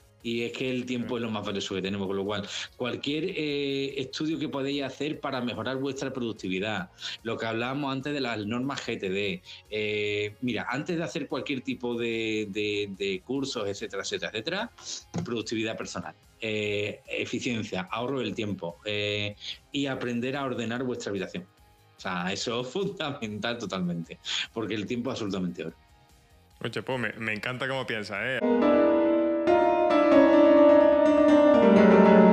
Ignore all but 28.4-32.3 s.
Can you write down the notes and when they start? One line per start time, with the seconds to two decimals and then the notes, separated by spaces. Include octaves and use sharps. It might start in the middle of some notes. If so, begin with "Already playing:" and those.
Already playing: G#3 A#3 B3
28.62 D4 E4
29.47 D#4 F4
29.90 D4 E4
30.11 C#4 D#4
30.33 D4
30.45 D#4
30.57 D4
30.69 D#4
30.80 D4
30.92 D#4
31.06 D4
31.17 D#4
31.28 C4 D4
31.54 A#3
31.62 G3 A3
31.76 F#3 G#3
31.91 G3 A3
32.05 F#3 G#3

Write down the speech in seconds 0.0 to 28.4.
Y es que el tiempo es lo más valioso que tenemos, con lo cual cualquier eh, estudio que podéis hacer para mejorar vuestra productividad, lo que hablábamos antes de las normas GTD, eh, mira, antes de hacer cualquier tipo de, cursos, etcétera, etcétera, etcétera, productividad personal, eh, eficiencia, ahorro del tiempo y aprender a ordenar vuestra habitación o sea, eso es fundamental totalmente, porque el tiempo es absolutamente oro. Oye, pues me, encanta cómo piensas, ¿eh?